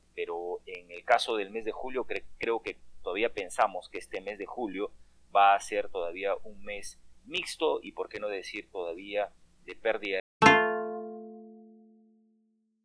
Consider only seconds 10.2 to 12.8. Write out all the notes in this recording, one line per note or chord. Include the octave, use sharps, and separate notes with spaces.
A3 F4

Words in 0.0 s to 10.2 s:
Pero en el caso del mes de julio, creo que todavía pensamos que este mes de julio va a ser todavía un mes mixto y, por qué no decir, todavía de pérdida